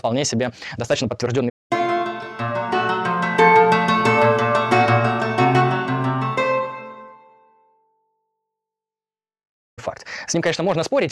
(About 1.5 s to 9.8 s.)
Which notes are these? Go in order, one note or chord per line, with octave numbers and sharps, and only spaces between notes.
A3 F4
A3
A3
A3
A#2
F#3
A3 F#4
F#3
F3
A3
F3 A4
F3
A3
A3
A#2 A4
A#2
A#2
A3
A#2 F#4
A#2
A3
A3
C3 F#4
A3 F#4
F#3
C3
C3
A3
A3 C5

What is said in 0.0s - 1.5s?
вполне себе достаточно подтвержденный